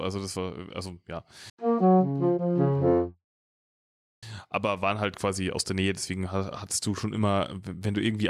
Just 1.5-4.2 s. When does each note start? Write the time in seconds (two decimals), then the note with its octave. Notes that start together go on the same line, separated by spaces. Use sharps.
1.62 A#3
1.80 F#3
2.00 C#3
2.19 F3
2.39 F3
2.58 C#3
2.77 F2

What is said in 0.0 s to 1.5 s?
Also das war, also ja.